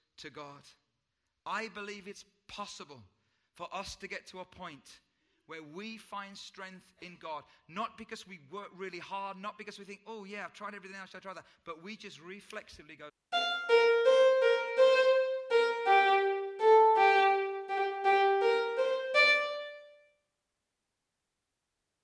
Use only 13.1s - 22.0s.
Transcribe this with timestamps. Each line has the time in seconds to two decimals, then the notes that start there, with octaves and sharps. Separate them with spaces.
13.33 F5
13.69 A#4
14.06 C5
14.42 A#4
14.78 C5
15.51 A#4
15.87 G4
16.59 A4
16.97 G4
17.69 G4
18.05 G4
18.42 A#4
18.78 C5
19.15 D5